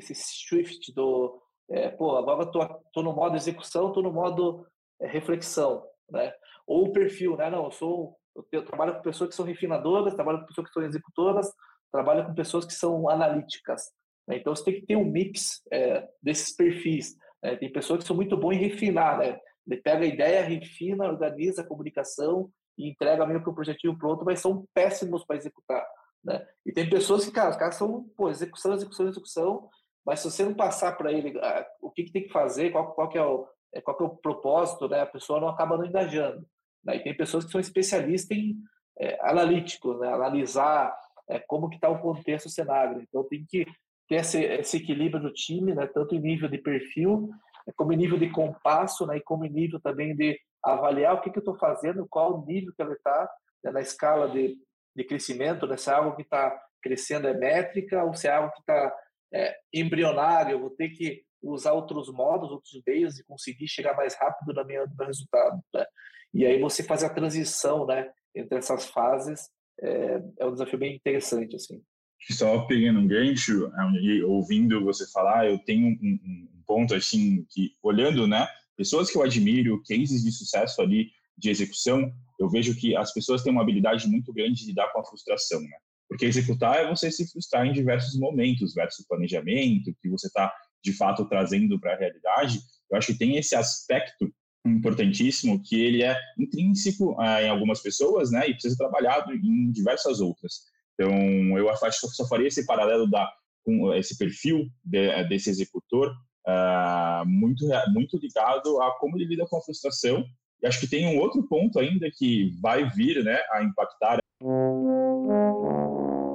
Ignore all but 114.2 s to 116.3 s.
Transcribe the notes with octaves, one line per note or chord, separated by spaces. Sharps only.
C3
C4
G#3
D2
C#2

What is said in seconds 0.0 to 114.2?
esse shift do, é, pô, agora eu tô, tô no modo execução, tô no modo é, reflexão, né? Ou o perfil, né? Não, eu sou eu trabalho com pessoas que são refinadoras, trabalho com pessoas que são executoras, trabalho com pessoas que são analíticas. Né? Então você tem que ter um mix é, desses perfis. Né? Tem pessoas que são muito boas em refinar, né? Ele pega a ideia, refina, organiza a comunicação e entrega mesmo que o projetinho pronto, mas são péssimos para executar. Né? E tem pessoas que, cara, os caras são, pô, execução, execução, execução, mas se você não passar para ele ah, o que, que, tem que fazer, qual, qual, que é o, é, qual que é o propósito, né, a pessoa não acaba não engajando. Né? E tem pessoas que são especialistas em é, né, analisar é, como que está o contexto o cenário. Então tem que ter esse, esse equilíbrio no time, né, tanto em nível de perfil, é, como em nível de compasso, né, e como em nível também de avaliar o que, que eu estou fazendo, qual nível que ela está né, na escala de, de crescimento, né, se é algo que está crescendo é métrica ou se é algo que está é, embrionário, eu vou ter que usar outros modos, outros meios e conseguir chegar mais rápido na minha, no meu resultado. Né? E aí você faz a transição né, entre essas fases, é, é um desafio bem interessante. Assim. Só pegando um gancho ouvindo você falar, eu tenho um, um, ponto assim que, olhando, né, pessoas que eu admiro, cases de sucesso ali de execução, eu vejo que as pessoas têm uma habilidade muito grande de lidar com a frustração, né? Porque executar é você se frustrar em diversos momentos, versus planejamento, que você está, de fato, trazendo para a realidade. Eu acho que tem esse aspecto importantíssimo que ele é intrínseco ah, em algumas pessoas, né, e precisa ser trabalhado em diversas outras. Então, eu acho que só faria esse paralelo da, com esse perfil de, desse executor ah, muito, muito ligado a como ele lida com a frustração. E acho que tem um outro ponto ainda que vai vir né, a impactar